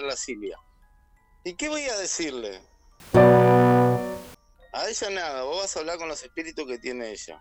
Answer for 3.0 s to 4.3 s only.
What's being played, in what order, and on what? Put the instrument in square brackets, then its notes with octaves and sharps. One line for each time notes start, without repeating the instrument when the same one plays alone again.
[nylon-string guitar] B2 [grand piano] F#3 D5 [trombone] B3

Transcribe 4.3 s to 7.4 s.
A ella nada, vos vas a hablar con los espíritus que tiene ella.